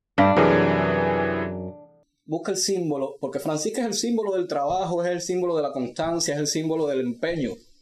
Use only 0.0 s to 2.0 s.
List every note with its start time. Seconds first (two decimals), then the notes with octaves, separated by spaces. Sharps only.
0.18 G2 D4
0.36 F#2 C3 E3 G#4